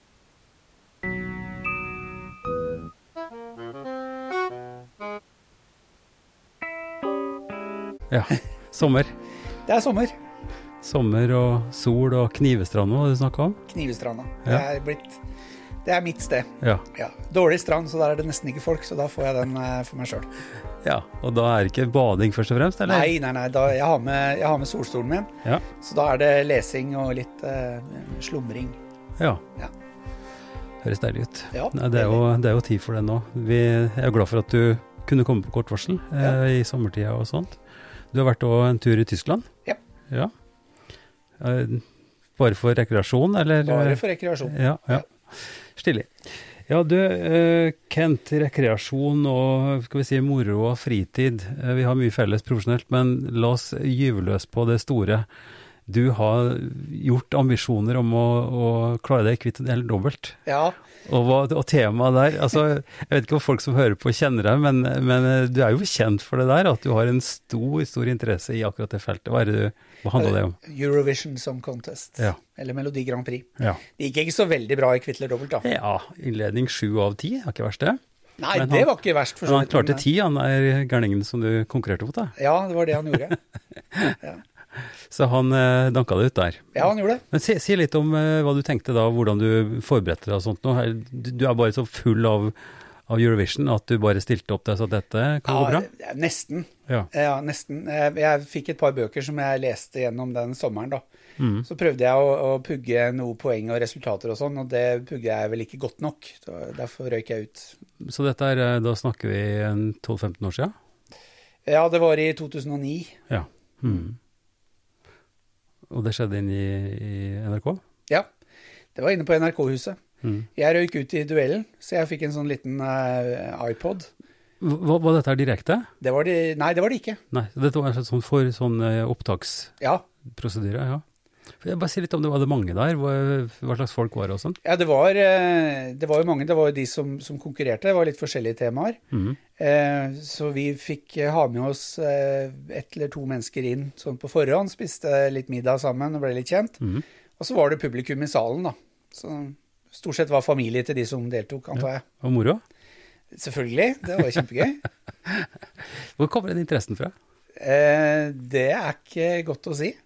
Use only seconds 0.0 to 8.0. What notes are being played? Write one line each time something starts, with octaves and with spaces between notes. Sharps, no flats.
D#1 B1 F#3 B6
D#6 D7 E7
G#1 E2 A2 B4 D#6
E4
A#3
A#2
C#3
C4
F#4
B2
G#3
E4 E5
C#4 G4 C#5 D5 B5 D#6
G#3 E4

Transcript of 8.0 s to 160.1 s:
Ja, sommer. Det er sommer. Sommer og sol og Knivestranda var det du snakka om? Knivestranda. Det er blitt Det er mitt sted. Ja. Ja. Dårlig strand, så der er det nesten ikke folk, så da får jeg den eh, for meg sjøl. ja. Og da er det ikke bading først og fremst, eller? Nei, nei, nei. Da, jeg, har med, jeg har med solstolen min, Ja. så da er det lesing og litt uh, slumring. ja. Ja. Høres deilig ut. Ja, Nei, det, er jo, det er jo tid for det nå. Vi er glad for at du kunne komme på kort varsel eh, i sommertida og sånt. Du har vært en tur i Tyskland? Ja. ja. Eh, bare for rekreasjon, eller? Bare for rekreasjon. Ja, ja. Stilig. Ja, du, eh, Kent, rekreasjon og skal vi si moro og fritid. Eh, vi har mye felles profesjonelt, men la oss gyve løs på det store. Du har gjort ambisjoner om å, å klare deg kvitt eller dobbelt. Ja, Og, hva, og temaet der altså, Jeg vet ikke om folk som hører på kjenner deg, men, men eh, du er jo kjent for det der, at du har en stor stor interesse i akkurat det feltet. Hva, er det du, hva handler det om? Eurovision Song Contest. Ja. Eller Melodi Grand Prix. Ja. Det gikk ikke så veldig bra i Kvitler dobbelt, da. ja, innledning sju av ti, er ikke verst det? Nei, han, det var ikke verst. for Men han klarte ti, han er gærningen som du konkurrerte mot, da. Ja, det var det han gjorde. Så han eh, danka det ut der. Ja, han gjorde det. Men si, si litt om eh, hva du tenkte da, hvordan du forberedte deg og sånt nå. Her- Du, du er bare så full av, av Eurovision at du bare stilte opp der så dette kan gå bra? Ja, nesten. Ja. Ja, nesten. Jeg, jeg fikk et par bøker som jeg leste gjennom den sommeren, da. Mm. Så prøvde jeg å, å pugge noe poeng og resultater og sånn, og det pugget jeg vel ikke godt nok. Så derfor røyk jeg ut. Så dette er, eh, da snakker vi en 12-15 år siden? Ja, det var i 2009. Ja. Mm. Og det skjedde inn i, i NRK? Ja. Det var inne på NRK-huset. Mm. Jeg røyk ut i duellen, så jeg fikk en sånn liten uh, iPod. Hva, var dette her direkte? Det var det Nei, det var det ikke. Nei, dette var en sånn for sånn eh, opptaksprosedyre, Ja. Ja. Jeg bare si litt om det, var det mange der? Hva, slags folk var det og sånn? Ja, det var, eh, det var jo mange. Det var jo de som, som konkurrerte. Det var litt forskjellige temaer. Mhm. Eh, Så vi fikk eh, ha med oss eh, ett eller to mennesker inn sånn på forhånd, spiste litt middag sammen og ble litt kjent. Mhm. Og så var det publikum i salen, da. Så stort sett var familie til de som deltok, antar jeg. Og moro? Selvfølgelig, det var kjempegøy. Hvor kommer den interessen fra? Eh, Det er ikke godt å si.